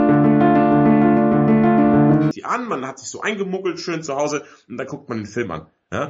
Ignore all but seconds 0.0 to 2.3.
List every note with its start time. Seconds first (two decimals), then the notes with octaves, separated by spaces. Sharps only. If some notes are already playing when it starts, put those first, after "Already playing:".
Already playing: A3 D4 F4
0.09 D3
0.24 A3
0.41 F4
0.55 D4
0.71 D3
0.85 A3
1.01 F4
1.17 D4
1.32 D3
1.48 A3
1.63 F4
1.78 D4
1.93 D3
2.09 D#3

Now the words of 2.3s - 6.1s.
die an, man hat sich so eingemuggelt schön zu Hause und dann guckt man den Film an. Ja?